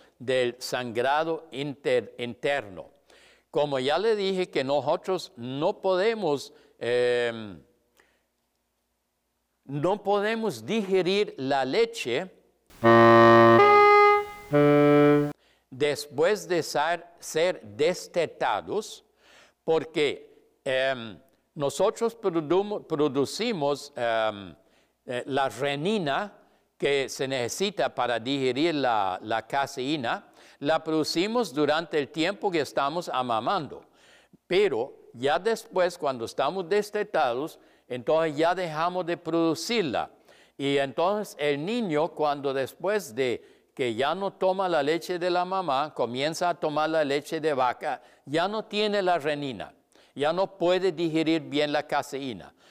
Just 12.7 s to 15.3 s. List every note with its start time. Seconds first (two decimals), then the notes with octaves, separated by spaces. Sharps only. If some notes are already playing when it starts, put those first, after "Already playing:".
12.84 A#2
13.58 G#4
14.54 D3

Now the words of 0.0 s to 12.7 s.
del sangrado interno? Como ya le dije que nosotros no podemos, em, no podemos digerir la leche